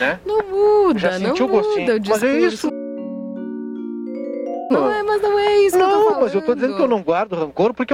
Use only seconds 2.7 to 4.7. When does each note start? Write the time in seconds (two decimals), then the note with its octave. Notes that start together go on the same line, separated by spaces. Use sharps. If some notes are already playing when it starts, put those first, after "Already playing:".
Already playing: A#3 D4 F#4 C#5
2.97 G3 A#3 C#4
3.36 A#3 D4 F#4
3.76 A#3 D4 F4
4.06 C5
4.14 B3 D4 F4 C#5
4.24 B4
4.34 C5
4.46 F5
4.54 F#4 F#5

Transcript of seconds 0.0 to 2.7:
né? Não muda, Já não senti o gostinho. muda o Mas é discurso. isso.